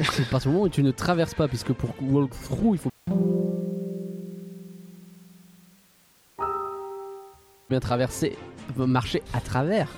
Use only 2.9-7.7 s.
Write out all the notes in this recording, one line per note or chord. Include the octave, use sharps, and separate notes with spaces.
F3 G3
G4 A#5 D#6 E6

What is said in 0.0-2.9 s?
c'est à partir du moment où tu ne traverses pas, puisque pour walkthrough il faut